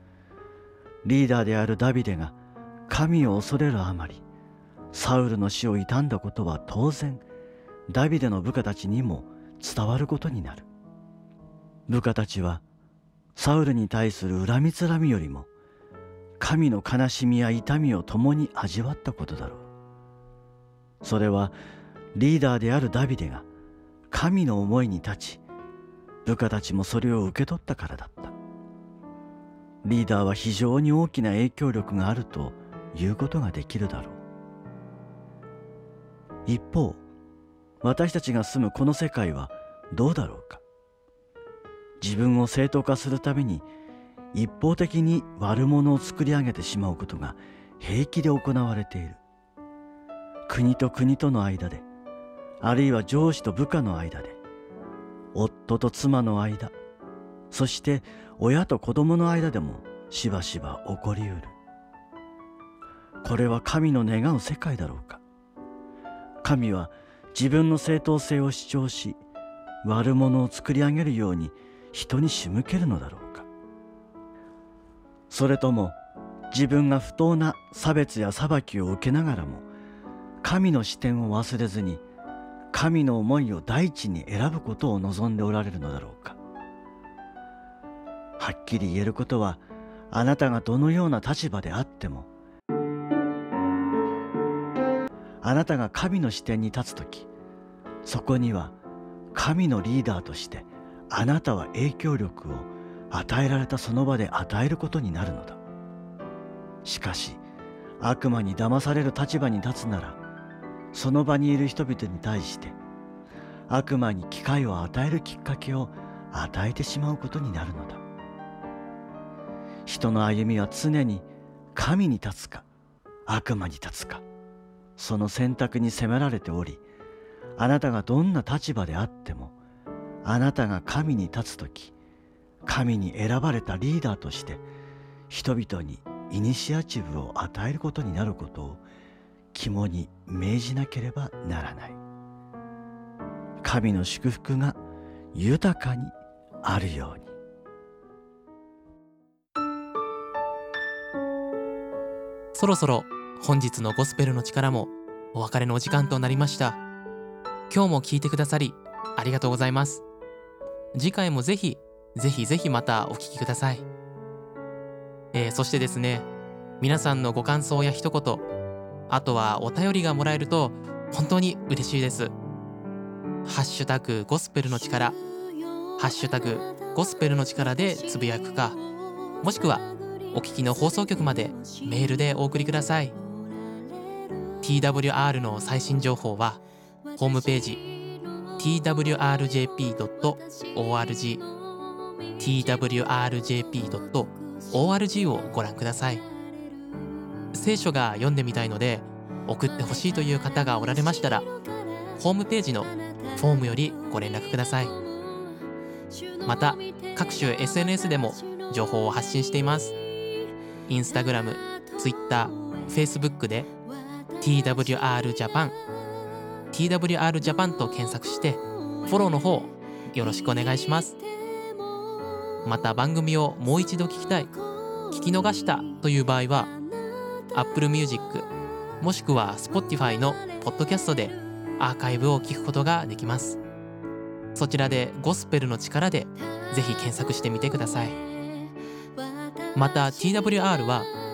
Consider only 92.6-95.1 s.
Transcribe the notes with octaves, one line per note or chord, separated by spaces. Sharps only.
D3
D4
F#2
A3
D3
C4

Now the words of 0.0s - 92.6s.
リーダーであるダビデが神を恐れるあまりサウルの死を悼んだことは当然ダビデの部下たちにも伝わることになる。部下たちはサウルに対する恨みつらみよりも神の悲しみや痛みを共に味わったことだろう。それはリーダーであるダビデが神の思いに立ち部下たちもそれを受け取ったからだった。リーダーは非常に大きな影響力があるということができるだろう。一方私たちが住むこの世界はどうだろうか？自分を正当化するために一方的に悪者を作り上げてしまうことが平気で行われている。国と国との間であるいは上司と部下の間で夫と妻の間そして親と子供の間でもしばしば起こりうる。これは神の願う世界だろうか？神は自分の正当性を主張し悪者を作り上げるように人に仕向けるのだろうか。それとも自分が不当な差別や裁きを受けながらも神の視点を忘れずに神の思いを第一に選ぶことを望んでおられるのだろうか。はっきり言えることはあなたがどのような立場であっても